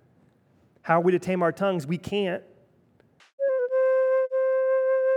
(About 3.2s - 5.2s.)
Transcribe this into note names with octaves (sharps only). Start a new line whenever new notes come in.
C#5
C5
B4
C5
C5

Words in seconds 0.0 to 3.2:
How are we to tame our tongues? We can't.